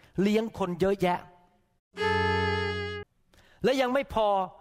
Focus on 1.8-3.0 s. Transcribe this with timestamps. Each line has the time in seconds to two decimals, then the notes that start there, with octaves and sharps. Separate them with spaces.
1.97 F#2 G#4 A4